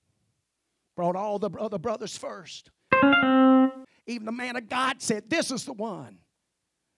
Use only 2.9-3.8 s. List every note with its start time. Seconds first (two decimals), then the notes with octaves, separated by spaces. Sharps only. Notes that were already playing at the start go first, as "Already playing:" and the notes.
2.93 C5
3.03 C#4
3.13 F5
3.23 C4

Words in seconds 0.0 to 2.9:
Brought all the other brothers first.